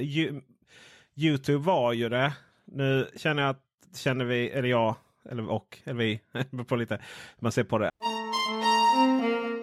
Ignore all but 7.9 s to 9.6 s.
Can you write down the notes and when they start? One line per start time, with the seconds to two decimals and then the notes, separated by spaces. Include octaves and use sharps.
8.03 A3 A#5
8.33 C6
8.47 A3
8.62 A#5
8.91 C4
9.21 A#3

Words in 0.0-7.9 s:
Ju, Youtube var ju det. Nu känner jag att, känner vi, eller jag, eller och, eller vi, på lite hur man ser på det.